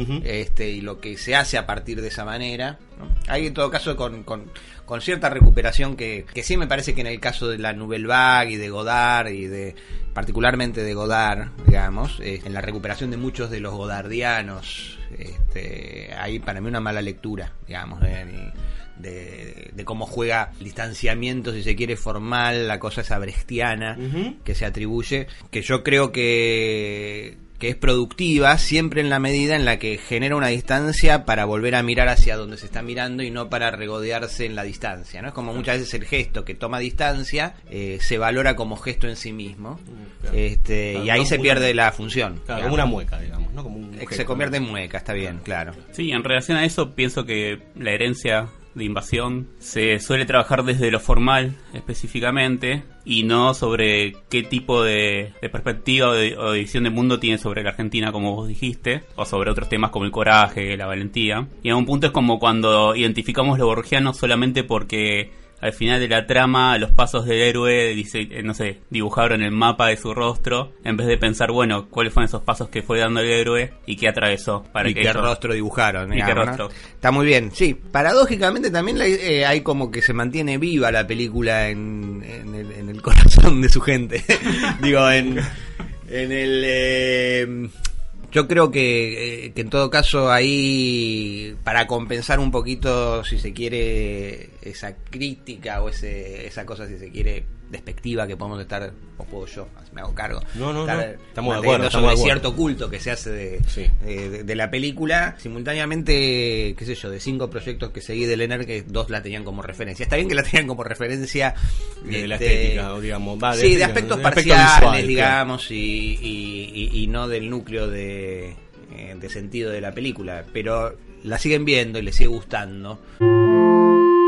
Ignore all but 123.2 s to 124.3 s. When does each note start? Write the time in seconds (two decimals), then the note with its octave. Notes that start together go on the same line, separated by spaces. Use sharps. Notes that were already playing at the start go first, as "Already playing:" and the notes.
Already playing: A2 F4
123.46 F3 A3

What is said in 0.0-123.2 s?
este, y lo que se hace a partir de esa manera. ¿no? Hay en todo caso con, con, con cierta recuperación que, que sí me parece que en el caso de la Nouvelle Vague y de Godard y de particularmente de Godard, digamos, eh, en la recuperación de muchos de los godardianos, este, hay para mí una mala lectura, digamos, de, de cómo juega el distanciamiento, si se quiere, formal, la cosa esa brechtiana que se atribuye, que yo creo que, que es productiva siempre en la medida en la que genera una distancia para volver a mirar hacia donde se está mirando y no para regodearse en la distancia. ¿no? Es como muchas veces el gesto que toma distancia eh, se valora como gesto en sí mismo claro. este, Claro, y ahí se una- pierde la función. Claro, como una mueca, digamos, ¿no? Como un Se convierte en mueca, está bien, claro. Sí, en relación a eso pienso que la herencia de invasión. Se suele trabajar desde lo formal específicamente y no sobre qué tipo de, perspectiva o de, de visión del mundo tiene sobre la Argentina como vos dijiste o sobre otros temas como el coraje, la valentía. Y a un punto es como cuando identificamos lo borgiano solamente porque al final de la trama los pasos del héroe dice, eh, no sé, dibujaron el mapa de su rostro en vez de pensar, bueno, cuáles fueron esos pasos que fue dando el héroe y qué atravesó para y que qué ellos- rostro dibujaron. Y qué rostro. Está muy bien. Sí, paradójicamente también eh, hay como que se mantiene viva la película en, en el, en el corazón de su gente. Digo, en, en el... eh, yo creo que, eh, que en todo caso ahí, para compensar un poquito, si se quiere, esa crítica o ese, esa cosa, si se quiere, despectiva que podemos estar, o puedo yo, me hago cargo. No, no, estar no. Estamos de acuerdo, estamos sobre de cierto culto que se hace de, Sí. de, de la película, simultáneamente, qué sé yo, de cinco proyectos que seguí de Leonard, que dos la tenían como referencia. Está bien que la tenían como referencia De la este, estética, digamos, va, sí, de aspectos aspecto parciales, claro. digamos, y, y- y- y no del núcleo de, eh, de sentido de la película. Pero la siguen viendo y les sigue gustando.